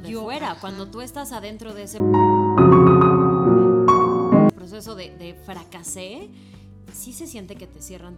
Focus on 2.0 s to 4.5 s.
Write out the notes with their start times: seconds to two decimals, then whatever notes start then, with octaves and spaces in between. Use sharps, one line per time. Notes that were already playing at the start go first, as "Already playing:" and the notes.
Already playing: G#2 F#3
2.14 A#5
2.57 F2 C#3 F#3 D#6
2.72 C#6
2.87 D#6
3.01 D#6
3.45 A#2 F#3
3.88 C#6
4.32 D#3 G#3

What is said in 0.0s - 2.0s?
de fuera. Cuando tú estás adentro de ese